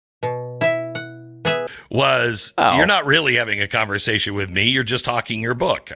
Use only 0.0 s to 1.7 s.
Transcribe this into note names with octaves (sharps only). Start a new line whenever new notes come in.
B2
E4 E5
F#5
B3 G#4 E5